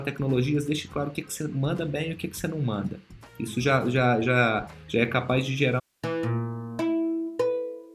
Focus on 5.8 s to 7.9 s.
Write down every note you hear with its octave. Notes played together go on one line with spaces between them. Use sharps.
E3
A#2
E4
B4